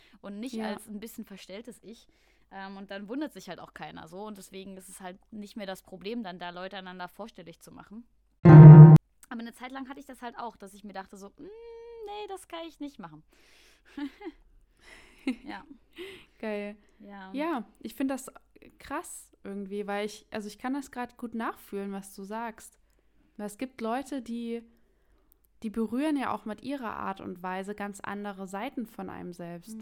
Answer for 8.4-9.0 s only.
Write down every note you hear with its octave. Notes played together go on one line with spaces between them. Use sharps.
D3 D#3 F3